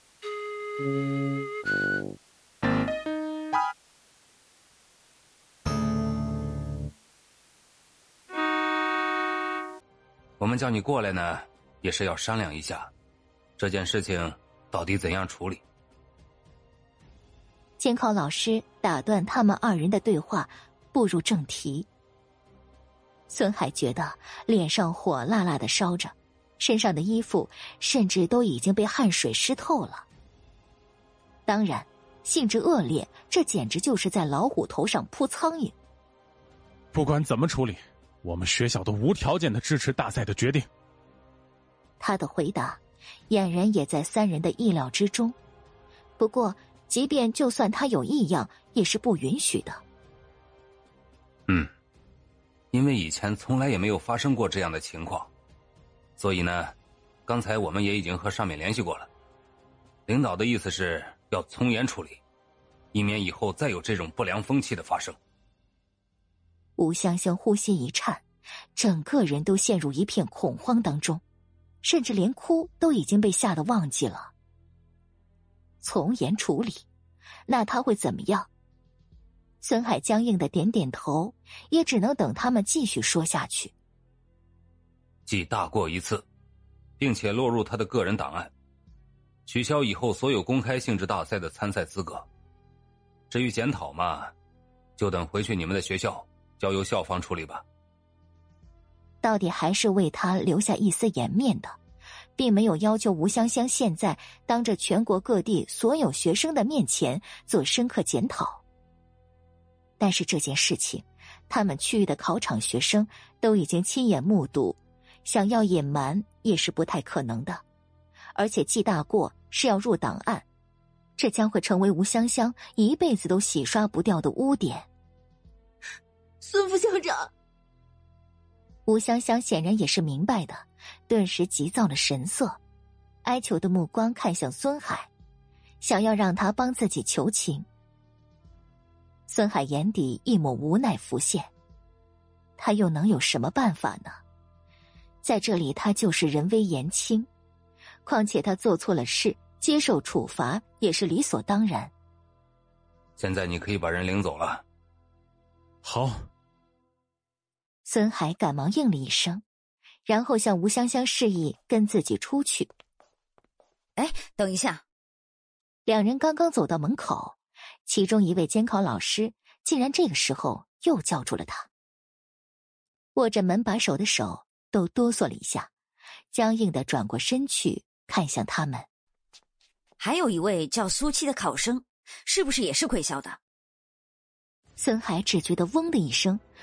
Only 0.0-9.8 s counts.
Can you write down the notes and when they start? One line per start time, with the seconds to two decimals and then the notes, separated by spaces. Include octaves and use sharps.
0.23 G#4
0.80 C#3
1.65 G1 F#6
2.63 G#1 A#3 C4 A6
2.88 D#5
3.06 D#4
3.53 G5 G#5 B5 D#6 F6
5.66 D2 A2 C#3 A3 G#4
8.32 D#4 F#4